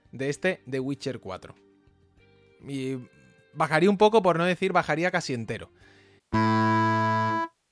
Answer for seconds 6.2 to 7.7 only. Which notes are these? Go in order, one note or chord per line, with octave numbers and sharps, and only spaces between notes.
A2 E4